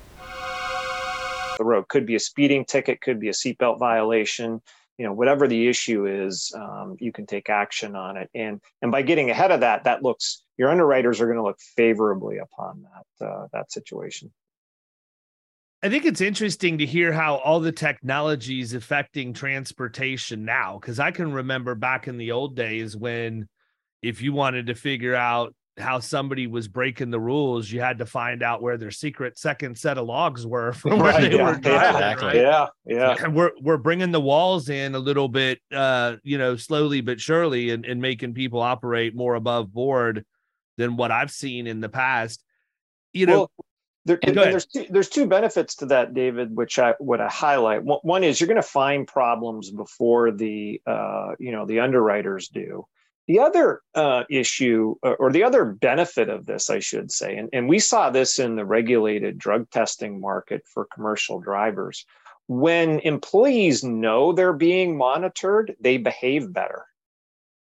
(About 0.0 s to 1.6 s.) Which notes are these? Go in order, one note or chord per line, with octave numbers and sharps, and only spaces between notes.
C5 F#5 C#6 D#6 F6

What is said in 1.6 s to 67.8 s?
the road. Could be a speeding ticket, could be a seatbelt violation. You know, whatever the issue is, um, you can take action on it. And and by getting ahead of that, that looks your underwriters are going to look favorably upon that uh, that situation. I think it's interesting to hear how all the technology is affecting transportation now. Because I can remember back in the old days when if you wanted to figure out how somebody was breaking the rules, you had to find out where their secret second set of logs were from where right, they yeah, were driving. Yeah, exactly. right? yeah, yeah. And we're we're bringing the walls in a little bit, uh, you know, slowly but surely, and, and making people operate more above board. than what I've seen in the past. You know, well, there, there's two, there's two benefits to that, David, which I would I highlight. One is you're going to find problems before the uh, you know the underwriters do. The other uh, issue, uh, or the other benefit of this, I should say, and, and we saw this in the regulated drug testing market for commercial drivers. When employees know they're being monitored, they behave better.